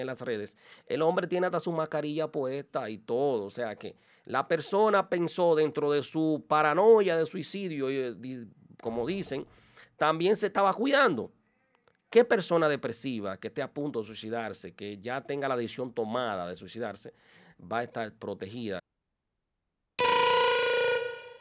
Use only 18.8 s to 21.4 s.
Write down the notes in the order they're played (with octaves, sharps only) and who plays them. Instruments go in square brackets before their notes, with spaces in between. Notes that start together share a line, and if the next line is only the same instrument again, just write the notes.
[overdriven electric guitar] A#4 B4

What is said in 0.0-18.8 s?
en las redes, el hombre tiene hasta su mascarilla puesta y todo, o sea que la persona pensó dentro de su paranoia de suicidio, como dicen, también se estaba cuidando. ¿Qué persona depresiva que esté a punto de suicidarse, que ya tenga la decisión tomada de suicidarse, va a estar protegida